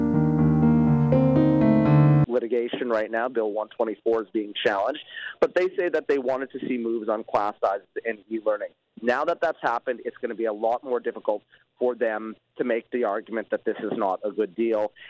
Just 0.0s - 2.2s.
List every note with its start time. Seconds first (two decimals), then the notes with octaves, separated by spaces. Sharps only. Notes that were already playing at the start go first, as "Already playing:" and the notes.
Already playing: D#2 A#3 D4
0.14 D#3
0.38 D#2
0.62 A#3
0.87 D3
1.12 C4
1.36 D#4
1.61 A3
1.85 D3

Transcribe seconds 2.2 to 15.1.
litigation right now. Bill 124 is being challenged. But they say that they wanted to see moves on class sizes and e learning. Now that that's happened, it's going to be a lot more difficult for them to make the argument that this is not a good deal.